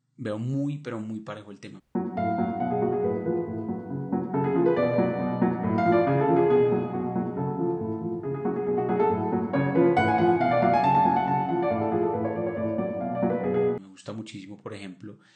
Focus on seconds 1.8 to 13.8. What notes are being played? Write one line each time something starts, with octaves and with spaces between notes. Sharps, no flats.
F#3
A2 F5
F#3
B2 F#5
G#4
F#3 F#4
G#4
A2 B4
F3 B4
A2
F#3
C#3
F#3
C#3 A4
G#4
F3 G#4
B4
B2 D5
F#3
B2
F#3
A2
F5
F3
D5
C#3 G#4
A4
F3
G#4
B2 G#4
F#3
B2 F#4
F#3
C#3 A4
F3
A2
F3
C#3 G#4
G#4
F#3 F#4
G#4
B2 G#4
F#4
F#3 G#4
A4
A2
F#3
C#3 C#5
F3 B4
A2 F#5
G#5
F3 F#5
B2 F5
D5
F#3 F5
G#5
C#3 A5
A5
F#3 G#5
F#5
C#3 A5
F3 F#5
D5
A2 F5
A4
F3 G#4
A4
A2 B4
C#5
F3 D5
C#5
A2 D5
F#3 D5
B2 F5
D5
F#3
B4
B2 G#4
G#4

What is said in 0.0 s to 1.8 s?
veo muy, pero muy parejo el tema.